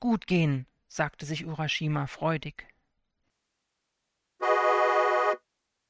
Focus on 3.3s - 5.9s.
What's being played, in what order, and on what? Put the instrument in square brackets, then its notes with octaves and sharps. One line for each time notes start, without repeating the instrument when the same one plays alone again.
[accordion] F#4 G#4 B4 D#5